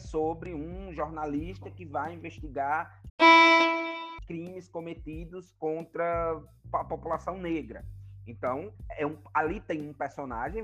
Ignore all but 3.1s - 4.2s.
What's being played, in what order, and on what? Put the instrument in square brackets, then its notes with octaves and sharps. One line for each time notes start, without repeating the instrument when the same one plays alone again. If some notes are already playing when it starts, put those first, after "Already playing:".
[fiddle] E4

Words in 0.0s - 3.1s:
sobre um jornalista que vai investigar